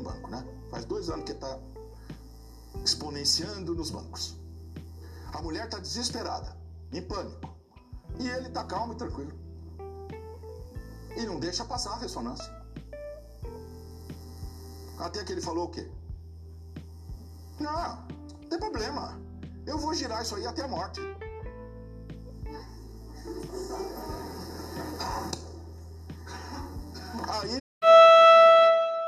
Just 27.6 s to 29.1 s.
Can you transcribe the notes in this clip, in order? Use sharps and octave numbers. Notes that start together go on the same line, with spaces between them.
E5